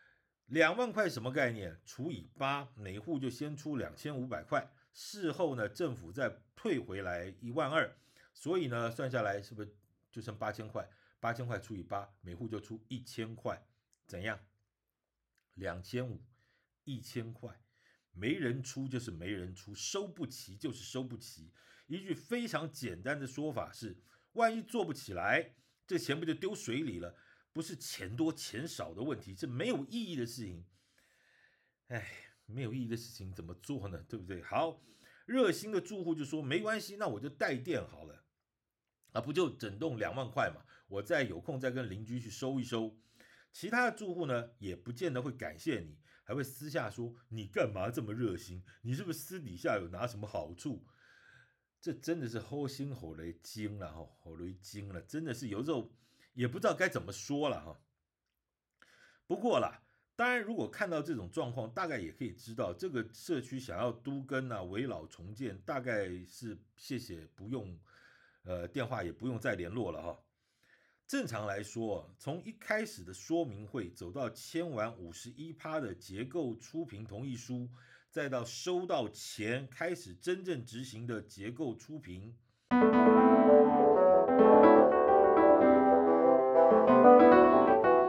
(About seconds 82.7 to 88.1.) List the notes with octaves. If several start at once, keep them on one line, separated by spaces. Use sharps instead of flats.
B3
D3 A3
B3
E4
A3
C4 E4
D3
D3
D3
E2
F#3
E2
E2 C4
A3
B2
D4
F#3 E4
D2 G4
D2 F#4
G3 G4
D2 F#4
E4
G3
D4
G3 C4
E2
E2
E3
C3
C3
E3
C3 A3
C3 B3
B3 D4
B3 E4
F#4
D2
F#4
C3
A2 G4
E3 F#4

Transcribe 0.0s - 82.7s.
两万块什么概念？除以八，每户就先出两千五百块，事后呢，政府再退回来一万二，所以呢，算下来是不是就剩八千块？八千块除以八，每户就出一千块，怎样？两千五，一千块，没人出就是没人出，收不齐就是收不齐。一句非常简单的说法是：万一做不起来，这钱不就丢水里了？不是钱多钱少的问题，是没有意义的事情。哎，没有意义的事情怎么做呢？对不对？好，热心的住户就说没关系，那我就代垫好了，啊，不就整栋两万块嘛？我再有空再跟邻居去收一收。其他的住户呢，也不见得会感谢你，还会私下说你干嘛这么热心？你是不是私底下有拿什么好处？这真的是齁心火雷惊了哈，齁雷惊了，真的是有时候。也不知道该怎么说了哈。不过啦，当然，如果看到这种状况，大概也可以知道，这个社区想要都更啊、危老重建，大概是谢谢不用，呃，电话也不用再联络了哈。正常来说，从一开始的说明会走到签完五十一趴的结构初评同意书，再到收到钱开始真正执行的结构初评，